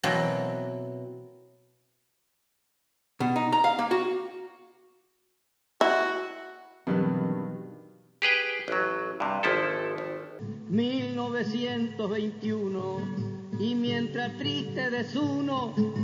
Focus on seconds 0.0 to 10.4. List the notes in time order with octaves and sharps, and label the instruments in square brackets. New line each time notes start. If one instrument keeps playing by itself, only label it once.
[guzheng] B2 E3 F#3 A#3 C4
[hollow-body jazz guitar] B2
D#4
A#5
F5
A#3
F#4
[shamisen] E4 [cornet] F#4
[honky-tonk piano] G2 [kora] B2 D#3 B4 [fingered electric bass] E3 C4 [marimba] F#3
[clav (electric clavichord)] G4 G#4 B4 G5
A1 F#3
G2 C3
G#1 F3 E4 A4
G#1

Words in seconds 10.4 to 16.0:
1921. Y mientras triste desuno,